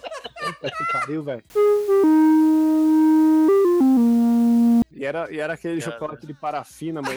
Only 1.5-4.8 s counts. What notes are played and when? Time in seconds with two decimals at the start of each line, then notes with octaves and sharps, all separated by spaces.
1.55 G#4
1.88 G4
2.04 D#4
3.48 G4
3.65 F4
3.80 C4
3.97 A#3